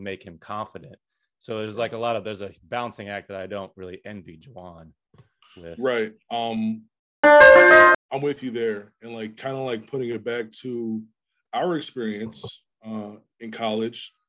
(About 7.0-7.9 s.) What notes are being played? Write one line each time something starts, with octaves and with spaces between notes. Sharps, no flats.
D4
C5
F4
D#5